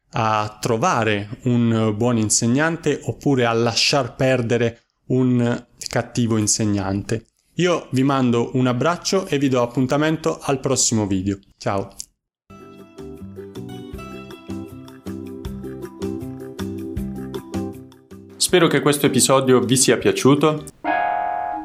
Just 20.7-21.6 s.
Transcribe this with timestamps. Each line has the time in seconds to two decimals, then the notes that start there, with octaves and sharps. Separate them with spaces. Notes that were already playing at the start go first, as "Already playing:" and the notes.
20.84 D#4 F5 F#5 G#5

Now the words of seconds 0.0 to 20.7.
a trovare un buon insegnante oppure a lasciar perdere un cattivo insegnante. Io vi mando un abbraccio e vi do appuntamento al prossimo video. Ciao! Spero che questo episodio vi sia piaciuto.